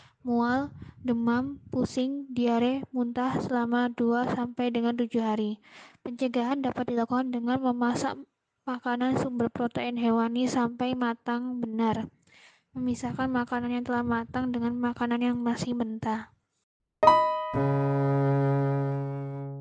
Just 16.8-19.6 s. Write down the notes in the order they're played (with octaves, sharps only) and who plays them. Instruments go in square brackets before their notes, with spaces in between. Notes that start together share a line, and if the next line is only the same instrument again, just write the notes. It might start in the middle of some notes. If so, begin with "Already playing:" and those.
[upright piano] D#5 B5
[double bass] C#3